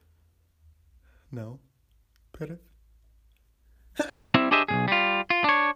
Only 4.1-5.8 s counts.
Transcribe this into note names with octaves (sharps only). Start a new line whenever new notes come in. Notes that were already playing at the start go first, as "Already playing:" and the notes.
G3 C4 E4
D4 G4 G#4 C5 D#5 E5
B1 A#2 G#4
G3 F4
F4
D4 C#5